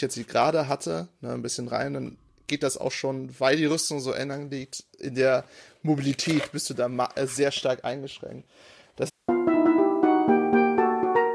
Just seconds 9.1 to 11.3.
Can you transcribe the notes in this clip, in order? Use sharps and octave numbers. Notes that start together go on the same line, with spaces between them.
B3 F4 F5
E4 E5
D#4
E4 E5
G4
D#4 F#4 F#5
A#3 G4 G5
A#3 G4 G5
F#4 A4 A5
F#4
A#4 A#5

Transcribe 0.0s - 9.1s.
jetzt sie gerade hatte, ne, ein bisschen rein, dann geht das auch schon, weil die Rüstung so eng liegt, in der Mobilität bist du da äh, sehr stark eingeschränkt. Das